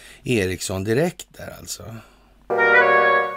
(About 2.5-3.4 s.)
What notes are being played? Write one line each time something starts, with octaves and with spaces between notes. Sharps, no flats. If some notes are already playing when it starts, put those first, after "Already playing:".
Already playing: B2 G3 A#3
A#4
B4
C#5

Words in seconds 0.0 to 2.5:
Eriksson direkt där alltså.